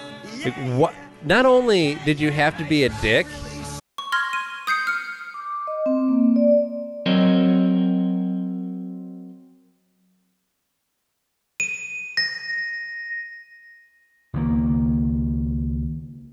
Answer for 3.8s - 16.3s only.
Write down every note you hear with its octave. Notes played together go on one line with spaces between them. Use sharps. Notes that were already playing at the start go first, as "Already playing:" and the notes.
C#6
C6 F6 G#6 A#6
D#7
D#6 G6 C7 C#7
F6 C#7
D6
D#5
C4
A#3
D5
F#3 C4 A#4 C#5 D#5
D#7
A#6
C#2 D#3 A#3